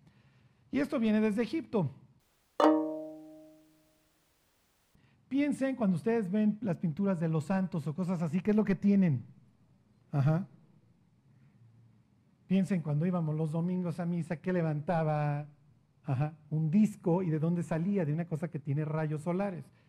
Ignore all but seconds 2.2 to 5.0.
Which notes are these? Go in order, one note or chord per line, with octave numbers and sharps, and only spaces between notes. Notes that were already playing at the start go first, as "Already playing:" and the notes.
D#3 D#4 D5